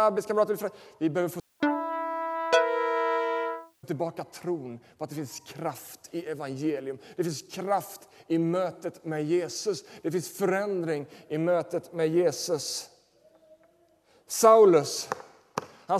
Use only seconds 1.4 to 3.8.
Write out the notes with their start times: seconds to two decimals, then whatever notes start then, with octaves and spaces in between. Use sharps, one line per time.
1.63 D4 E4
2.53 A#4 B4 E5